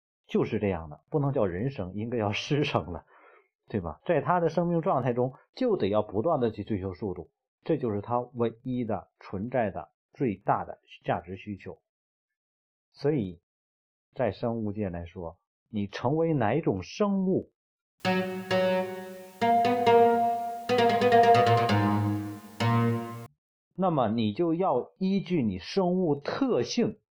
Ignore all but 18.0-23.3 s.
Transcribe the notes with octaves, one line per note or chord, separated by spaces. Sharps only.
F#3
F#3
A#3
B3
A#3
B3
A#3
G#3
B3
A#3
A#3
B2
A#2
A#2
G#2
A#2